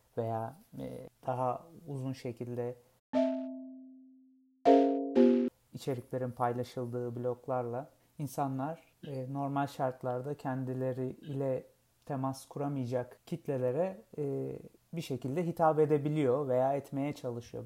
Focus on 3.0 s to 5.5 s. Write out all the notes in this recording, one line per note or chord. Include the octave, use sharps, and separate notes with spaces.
C4 D#5 E5
C#4 G#4 A#4 C5 E5 F5
B3 F4 G4 C5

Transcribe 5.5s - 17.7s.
içeriklerin paylaşıldığı bloklarla insanlar e, normal şartlarda kendileri ile temas kuramayacak kitlelere e, bir şekilde hitap edebiliyor veya etmeye çalışıyor.